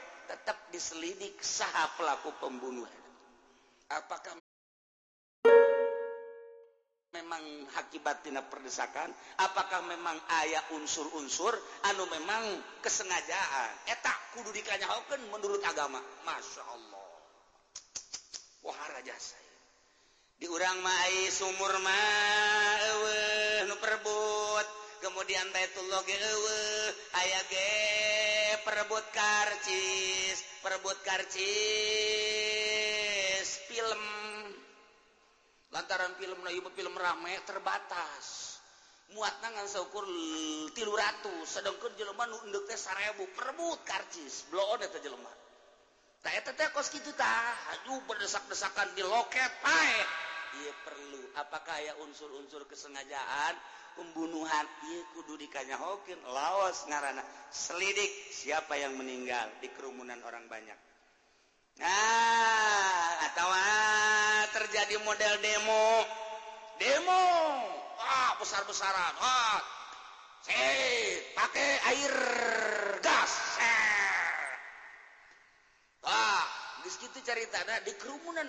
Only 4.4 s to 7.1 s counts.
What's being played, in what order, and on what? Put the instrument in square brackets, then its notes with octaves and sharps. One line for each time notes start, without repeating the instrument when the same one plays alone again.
[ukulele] A#4 C#5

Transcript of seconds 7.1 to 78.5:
memang hakibattina perdesakan? Apakah memang ayah unsur-unsur? Anu memang kesengajaan. Etak kudu dikanyahokeun menurut agama. Masya Allah. Wah raja saya. Di urang mai sumur perebut. Kemudian Baitullah aya perebut karcis perebut karcis film lantaran film Nayu film rame terbatas. Muat nangan seukur tilu ratus sedangkan jelema nu endek teh sarebu perebut karcis bloon eta jelema. Tah eta teh kos kitu tah aduh berdesak-desakan di loket pae. Ieu perlu apakah aya unsur-unsur kesengajaan? Pembunuhan ieu kudu dikanyahokeun lawas ngarana selidik siapa yang meninggal di kerumunan orang banyak? Nah atau terjadi model demo. Demo. Ah besar-besaran. Ah. Saya pakai air gas. Ah. Gitu cerita nah, di kerumunan